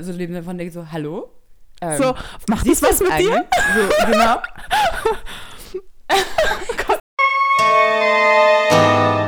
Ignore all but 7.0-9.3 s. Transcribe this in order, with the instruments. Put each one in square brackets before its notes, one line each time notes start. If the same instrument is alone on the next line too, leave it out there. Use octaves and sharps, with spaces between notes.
[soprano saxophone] C#6
[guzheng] A3 [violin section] D#5 A5
[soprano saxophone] C6
[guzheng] G#2 E3 G4 [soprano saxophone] B3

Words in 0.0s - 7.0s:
so neben davon und denkt so, hallo? Ähm, so, macht das siehst du was mit dir? eigentlich? So, genau. Gott,